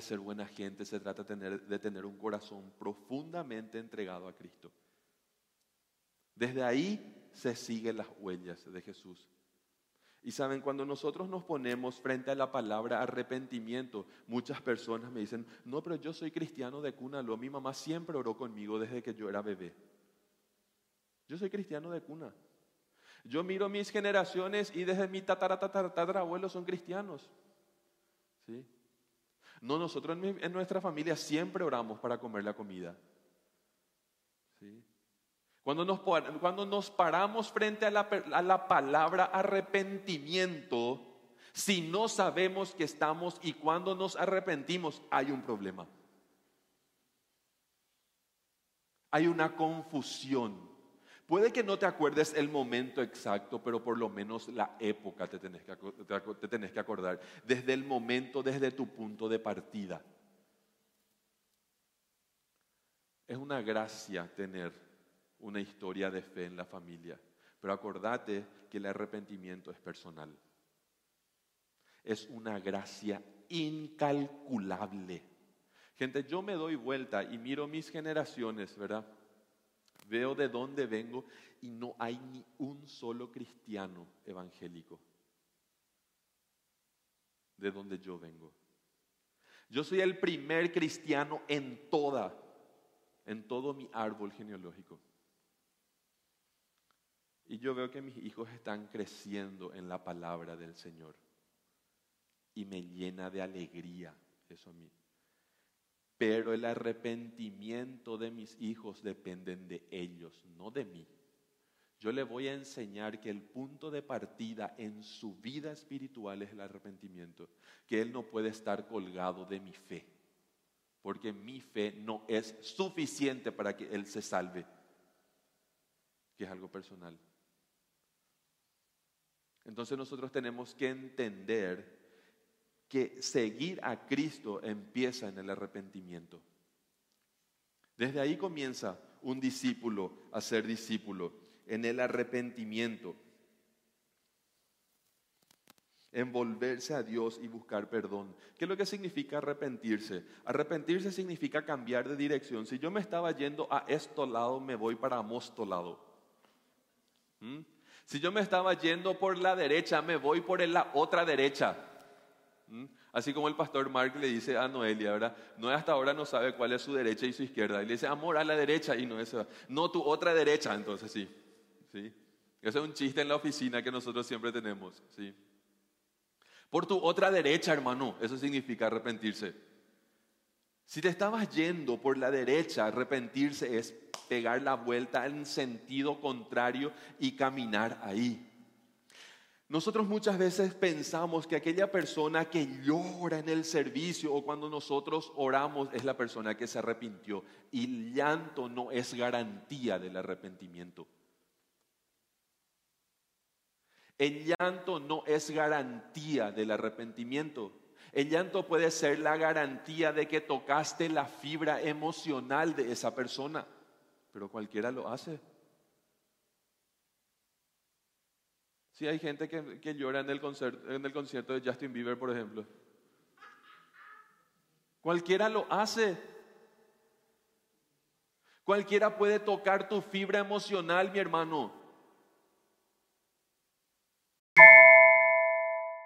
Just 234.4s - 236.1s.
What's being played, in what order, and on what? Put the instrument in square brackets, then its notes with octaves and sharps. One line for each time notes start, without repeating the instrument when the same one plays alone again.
[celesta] E5 A5 B5 A6 C7 C#7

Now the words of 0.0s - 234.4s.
ser buena gente, se trata de tener, de tener un corazón profundamente entregado a Cristo. Desde ahí se siguen las huellas de Jesús. Y saben, cuando nosotros nos ponemos frente a la palabra arrepentimiento, muchas personas me dicen, no, pero yo soy cristiano de cuna, lo mi mamá siempre oró conmigo desde que yo era bebé. Yo soy cristiano de cuna. Yo miro mis generaciones y desde mi tatara, tatara, son cristianos. ¿Sí? No, nosotros en, en nuestra familia siempre oramos para comer la comida. ¿Sí? Cuando nos, paramos frente a la, a la palabra arrepentimiento, si no sabemos que estamos y cuando nos arrepentimos, hay un problema. Hay una confusión. Puede que no te acuerdes el momento exacto, pero por lo menos la época te tenés, que, te tenés que acordar. Desde el momento, desde tu punto de partida. Es una gracia tener una historia de fe en la familia. Pero acordate que el arrepentimiento es personal. Es una gracia incalculable. Gente, yo me doy vuelta y miro mis generaciones, ¿verdad? Veo de dónde vengo y no hay ni un solo cristiano evangélico de donde yo vengo. Yo soy el primer cristiano en toda, en todo mi árbol genealógico. Y yo veo que mis hijos están creciendo en la palabra del Señor. Y me llena de alegría eso a mí. Pero el arrepentimiento de mis hijos dependen de ellos, no de mí. Yo le voy a enseñar que el punto de partida en su vida espiritual es el arrepentimiento, que él no puede estar colgado de mi fe, porque mi fe no es suficiente para que él se salve, que es algo personal. Entonces nosotros tenemos que entender que seguir a Cristo empieza en el arrepentimiento. Desde ahí comienza un discípulo a ser discípulo, en el arrepentimiento, en volverse a Dios y buscar perdón. ¿Qué es lo que significa arrepentirse? Arrepentirse significa cambiar de dirección. Si yo me estaba yendo a esto lado, me voy para mostolado. ¿Mm? Si yo me estaba yendo por la derecha, me voy por la otra derecha. ¿Mm? Así como el pastor Mark le dice a Noelia, ¿verdad? No hasta ahora no sabe cuál es su derecha y su izquierda. Y le dice, amor, a la derecha y no esa. No, tu otra derecha, entonces sí. ¿Sí? Ese es un chiste en la oficina que nosotros siempre tenemos. ¿Sí? Por tu otra derecha, hermano, eso significa arrepentirse. Si te estabas yendo por la derecha, arrepentirse es pegar la vuelta en sentido contrario y caminar ahí. Nosotros muchas veces pensamos que aquella persona que llora en el servicio o cuando nosotros oramos es la persona que se arrepintió. Y llanto no es garantía del arrepentimiento. El llanto no es garantía del arrepentimiento. El llanto puede ser la garantía de que tocaste la fibra emocional de esa persona, pero cualquiera lo hace. Si hay gente que, llora en el, concierto, en el concierto de Justin Bieber, por ejemplo. Cualquiera lo hace. Cualquiera puede tocar tu fibra emocional, mi hermano.